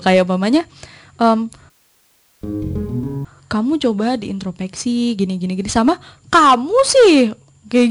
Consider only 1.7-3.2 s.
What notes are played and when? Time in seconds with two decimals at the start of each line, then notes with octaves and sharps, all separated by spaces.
2.43 G#2
2.62 F1
2.75 G#3
2.89 B2
3.03 C#3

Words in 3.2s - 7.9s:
kamu coba diintrospeksi gini gini sama kamu sih kayak